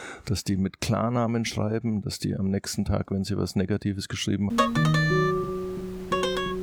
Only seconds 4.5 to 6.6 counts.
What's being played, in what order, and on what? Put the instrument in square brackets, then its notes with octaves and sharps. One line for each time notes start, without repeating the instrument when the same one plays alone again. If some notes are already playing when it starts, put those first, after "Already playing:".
Already playing: [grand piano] A#3
[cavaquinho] C#5 D#5
[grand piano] D#3 [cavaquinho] D5
[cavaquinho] D#5
D5
[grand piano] F#3
F#3
F#3
[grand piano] F#3 [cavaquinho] C#5
[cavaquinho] C5
C#5
[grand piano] F#3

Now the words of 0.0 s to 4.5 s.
dass die mit Klarnamen schreiben, dass die am nächsten Tag, wenn sie was Negatives geschrieben